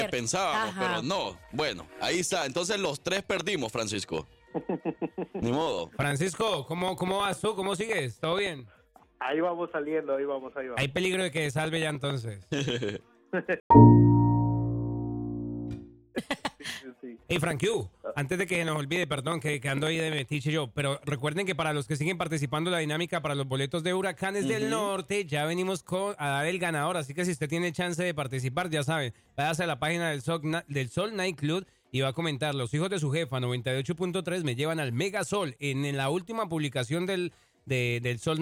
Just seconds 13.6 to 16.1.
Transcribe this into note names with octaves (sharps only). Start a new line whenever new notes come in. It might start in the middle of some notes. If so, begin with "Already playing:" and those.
A#1 A#5